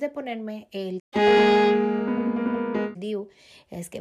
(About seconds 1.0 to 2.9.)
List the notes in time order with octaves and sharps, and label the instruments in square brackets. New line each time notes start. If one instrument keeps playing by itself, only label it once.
[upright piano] G#3 [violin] G#4
[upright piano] A#3
G#3
A#3
B3
A#3
B3
A#3
B3
A#3
G#3